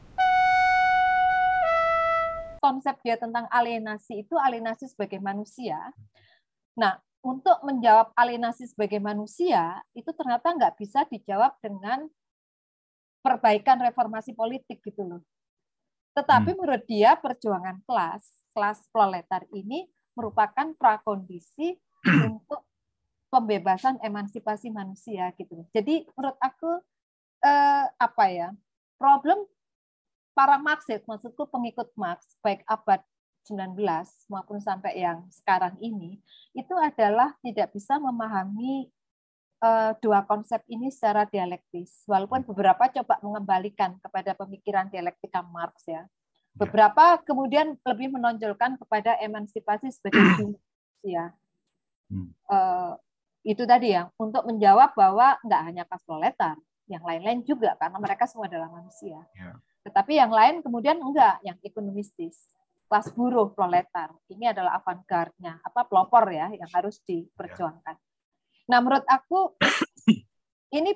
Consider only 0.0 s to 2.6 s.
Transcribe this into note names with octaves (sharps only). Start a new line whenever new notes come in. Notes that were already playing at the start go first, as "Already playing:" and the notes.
F#5
E5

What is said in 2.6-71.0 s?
konsep dia tentang alienasi itu alienasi sebagai manusia. Nah, untuk menjawab alienasi sebagai manusia itu ternyata nggak bisa dijawab dengan perbaikan reformasi politik gitu loh. Tetapi hmm. menurut dia perjuangan kelas, kelas proletar ini merupakan prakondisi untuk pembebasan emansipasi manusia gitu. Jadi menurut aku eh, apa ya? Problem para Marxist, maksudku pengikut Marx, baik abad 19 maupun sampai yang sekarang ini itu adalah tidak bisa memahami uh, dua konsep ini secara dialektis. Walaupun beberapa coba mengembalikan kepada pemikiran dialektika Marx ya. ya. Beberapa kemudian lebih menonjolkan kepada emansipasi sebagai ya. Uh, itu tadi ya untuk menjawab bahwa nggak hanya kelas proletar, yang lain-lain juga karena mereka semua adalah manusia. Ya. Tetapi yang lain kemudian enggak, yang ekonomistis. Kelas buruh proletar. Ini adalah avant-garde-nya, apa pelopor ya yang harus diperjuangkan. Nah, menurut aku ini